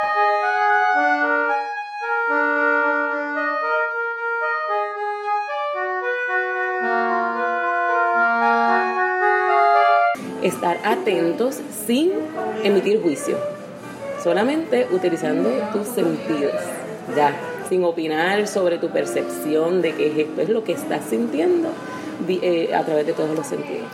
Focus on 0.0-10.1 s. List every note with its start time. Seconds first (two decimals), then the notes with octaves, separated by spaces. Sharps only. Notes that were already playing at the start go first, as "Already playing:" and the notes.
Already playing: D#5 G#5
0.16 G#4
0.43 F#5
0.69 F#5
0.95 D4
1.23 A#4
1.49 G#5
1.76 G#5
2.02 A#4
2.29 D4
2.56 A#4
2.83 D4
3.09 D4
3.36 D#5
3.62 A#4
3.89 A#4
4.16 A#4
4.42 D#5
4.69 G#4
4.95 G#4
5.22 G#5
5.49 D5
5.75 F#4
6.02 B4
6.29 F#4
6.55 F#4
6.82 A#3
7.09 F4
7.35 B4
7.61 F4
7.89 A#4
8.16 A#3
8.41 G#5
8.68 F#4
8.95 F#4
9.21 G#4
9.48 F5
9.75 D5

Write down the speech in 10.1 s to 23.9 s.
estar atentos sin emitir juicio, solamente utilizando tus sentidos, ya, sin opinar sobre tu percepción de que esto es lo que estás sintiendo. Eh, a través de todos los sentidos.